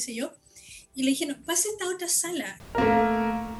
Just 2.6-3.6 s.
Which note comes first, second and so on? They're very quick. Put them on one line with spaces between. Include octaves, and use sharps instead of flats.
A#4 A#3 A3